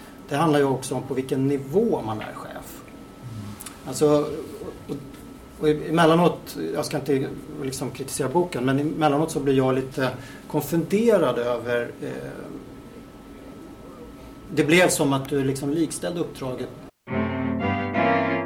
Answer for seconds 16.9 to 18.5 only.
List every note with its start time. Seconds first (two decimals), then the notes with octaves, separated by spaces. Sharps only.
17.08 F#2 C3 A3 C4
17.60 G2 B3 G4 F5
17.94 E3 A#3 C4 C#4 E4 F4